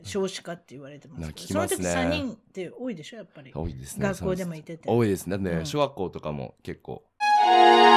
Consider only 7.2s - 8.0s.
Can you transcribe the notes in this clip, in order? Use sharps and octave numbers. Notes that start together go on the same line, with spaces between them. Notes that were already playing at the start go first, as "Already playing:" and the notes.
Already playing: G#5
A#3 F4 G#4 F#5 A#5